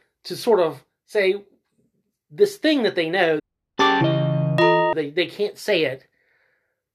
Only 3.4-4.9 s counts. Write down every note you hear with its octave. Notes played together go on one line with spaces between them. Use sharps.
C#4 G4 G#4 A5 D6
C#3 E3 D#5
F4 A4 D#5 A#5